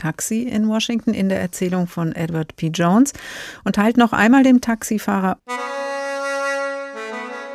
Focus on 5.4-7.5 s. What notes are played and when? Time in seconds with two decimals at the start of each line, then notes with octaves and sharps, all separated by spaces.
5.48 B3
5.58 C#4
6.94 A3
7.12 B3
7.30 C#4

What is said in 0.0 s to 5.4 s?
Taxi in Washington in der Erzählung von Edward P. Jones und teilt noch einmal dem Taxifahrer